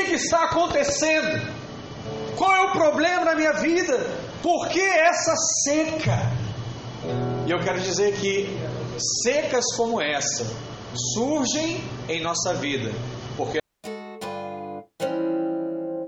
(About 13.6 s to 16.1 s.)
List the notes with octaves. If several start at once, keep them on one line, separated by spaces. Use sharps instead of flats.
G#3 F#4 A4
G2 D3 F4 G#4 B4
E3 F3 G3 C4 C#4